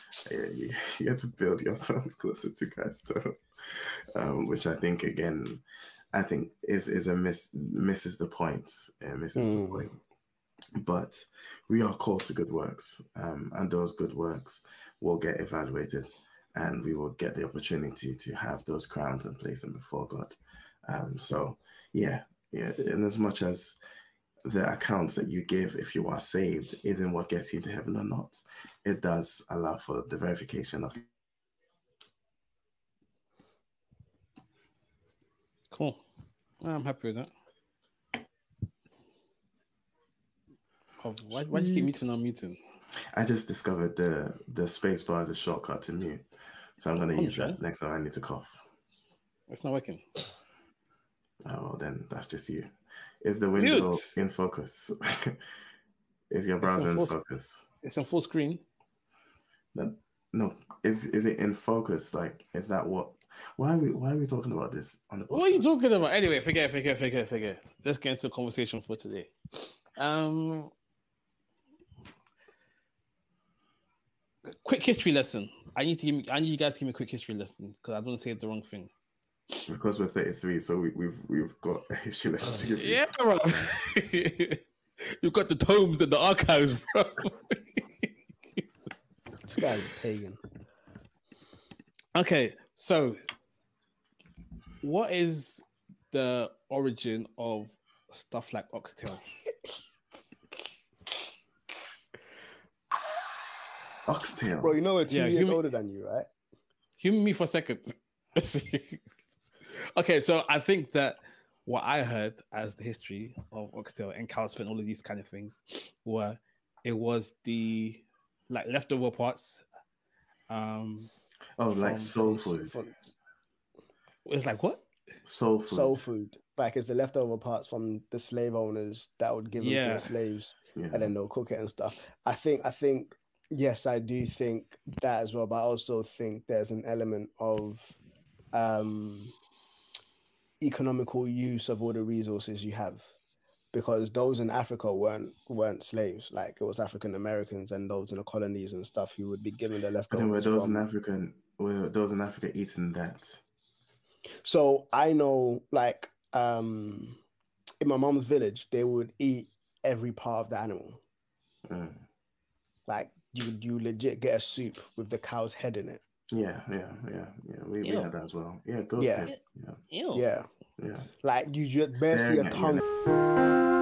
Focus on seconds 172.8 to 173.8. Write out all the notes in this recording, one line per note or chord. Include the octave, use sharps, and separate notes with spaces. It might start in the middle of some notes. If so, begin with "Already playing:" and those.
Already playing: G#4
D#3 F4
C4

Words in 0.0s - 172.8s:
Yeah, You, you get to build your thrones closer to Christ's throne, um, which I think again, I think is is a miss misses the point. and misses the Mm. point. But we are called to good works, um, and those good works will get evaluated, and we will get the opportunity to have those crowns and place them before God. Um, so, yeah, yeah. And as much as the accounts that you give if you are saved isn't what gets you to heaven or not. It does allow for the verification of Cool. I'm happy with that. Oh, why, why do you keep muting on muting? I just discovered the the space bar is a shortcut to mute. So I'm gonna Oh, use that next time I need to cough. It's not working. Oh well then that's just you. Is the window Mute. in focus? is your browser in focus? It's on full screen. No, no. Is is it in focus? Like, is that what? Why are we Why are we talking about this on the? What are you talking about? Anyway, forget, forget, forget, forget. Let's get into a conversation for today. Um, quick history lesson. I need to give me, I need you guys to give me a quick history lesson because I don't want to say the wrong thing. Because we're 33, so we, we've we've got a history lesson to give you. Yeah, bro. You've got the tomes and the archives, bro. This guy's a pagan. okay, so what is the origin of stuff like oxtail? Oxtail. Bro, you know we're two Yeah, years human- older than you, right? Humor me for a second. okay, so I think that what I heard as the history of oxtail and cow's and all of these kind of things were it was the like leftover parts. Um, oh, like soul food. From it's like what? Soul food. soul food. Like it's the leftover parts from the slave owners that would give them to Yeah. the slaves Yeah. and then they'll cook it and stuff. I think I think yes, I do think that as well, but I also think there's an element of um economical use of all the resources you have. Because those in Africa weren't weren't slaves, like it was African Americans and those in the colonies and stuff who would be given the But then were leftovers. those from- in Africa? Were those in Africa eating that? So I know, like, um, in my mom's village, they would eat every part of the animal. Mm. Like, you you legit get a soup with the cow's head in it. Yeah, yeah, yeah, yeah. We, we had that as well. Yeah, goat's Yeah. head. Yeah, Ew. Yeah, yeah. like you just barely see a at you tongue.